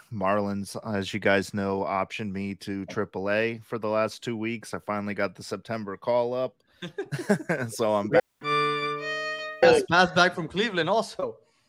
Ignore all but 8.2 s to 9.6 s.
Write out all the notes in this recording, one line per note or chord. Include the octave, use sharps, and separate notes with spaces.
D3 D6
D#5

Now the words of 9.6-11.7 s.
Yes, pass back from Cleveland also.